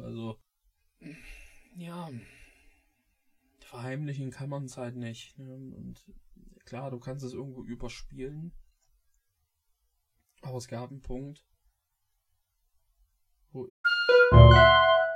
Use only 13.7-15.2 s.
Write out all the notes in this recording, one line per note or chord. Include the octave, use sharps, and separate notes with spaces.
F6
B4
D2 A#2 C6
E5 F#5 F#6